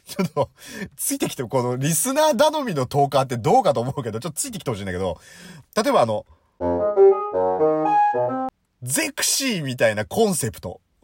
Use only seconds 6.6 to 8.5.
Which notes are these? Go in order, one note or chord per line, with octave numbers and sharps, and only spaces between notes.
F2
G#3
G3
G#4
F#2
D#3
G#5
B2
C4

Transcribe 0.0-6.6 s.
ちょっと、ついてきて、このリスナー頼みのトーカーってどうかと思うけど、ちょっとついてきてほしいんだけど、例えばあの、